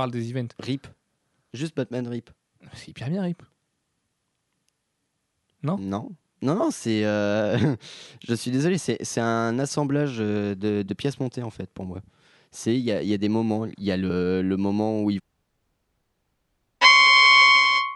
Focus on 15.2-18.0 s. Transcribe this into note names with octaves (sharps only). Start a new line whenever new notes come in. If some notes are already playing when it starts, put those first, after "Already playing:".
C6 C#6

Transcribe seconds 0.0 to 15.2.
parlent des events. Rip, juste Batman Rip. C'est hyper bien, Rip. Non? Non. Non, non, c'est. euh, je suis désolé, c'est c'est un assemblage euh, de, de pièces montées en fait pour moi. C'est il y y a des moments, il y a le, le moment où ils